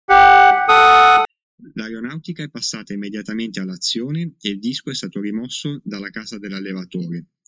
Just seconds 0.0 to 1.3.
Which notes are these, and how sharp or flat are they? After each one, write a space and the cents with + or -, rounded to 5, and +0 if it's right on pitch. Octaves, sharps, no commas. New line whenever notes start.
G4 +10 F#5 +0
A4 +0 F#5 +0 D#6 +0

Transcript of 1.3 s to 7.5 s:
L'aeronautica è passata immediatamente all'azione e il disco è stato rimosso dalla casa dell'allevatore,